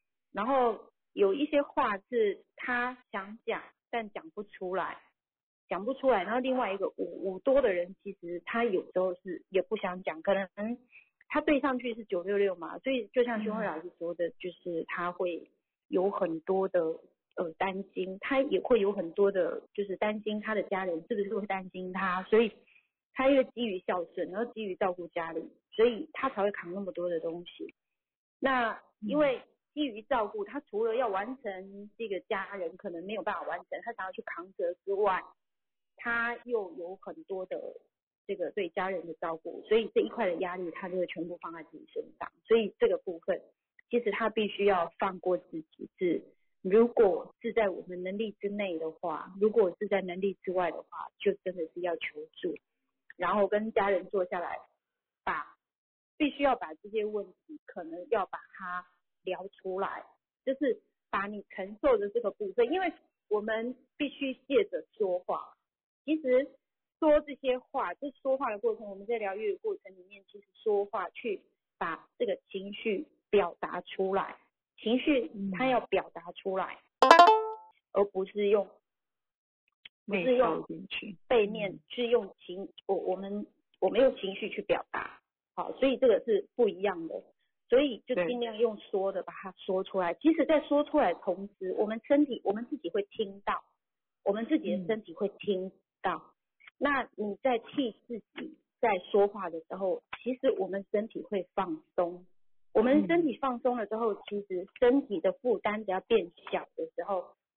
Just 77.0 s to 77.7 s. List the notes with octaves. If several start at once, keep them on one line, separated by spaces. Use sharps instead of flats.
C4
E4
F4
A4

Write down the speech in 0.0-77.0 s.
然后有一些话是他想讲但讲不出来。讲不出来，然后另外一个五五多的人，其实他有时候是也不想讲，可能他对上去是九六六嘛，所以就像修慧老师说的，就是他会有很多的呃担心，他也会有很多的，就是担心他的家人是不是会担心他，所以他因为基于孝顺，然后基于照顾家里，所以他才会扛那么多的东西。那因为基于照顾，他除了要完成这个家人可能没有办法完成，他想要去扛责之外，他又有很多的这个对家人的照顾，所以这一块的压力他就会全部放在自己身上。所以这个部分，其实他必须要放过自己。是如果是在我们能力之内的话，如果是在能力之外的话，就真的是要求助，然后跟家人坐下来，把必须要把这些问题可能要把它聊出来，就是把你承受的这个部分，因为我们必须借着说话。其实说这些话，就说话的过程，我们在疗愈的过程里面，其实说话去把这个情绪表达出来，情绪它要表达出来，